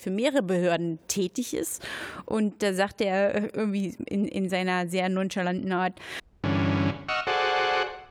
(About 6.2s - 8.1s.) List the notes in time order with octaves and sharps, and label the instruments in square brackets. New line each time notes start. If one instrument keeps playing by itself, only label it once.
[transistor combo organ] G2 D3 E3 C#4
D#5 F#5 C#6 E6 F6
F#4 G#4 A4 C5 D5 F#5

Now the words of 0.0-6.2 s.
für mehrere Behörden tätig ist. Und da sagt er irgendwie in, in seiner sehr nonchalanten Art,